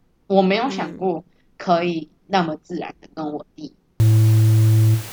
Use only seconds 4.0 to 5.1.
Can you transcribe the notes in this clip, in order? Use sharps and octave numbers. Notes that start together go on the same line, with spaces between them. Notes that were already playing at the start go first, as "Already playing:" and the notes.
Already playing: A2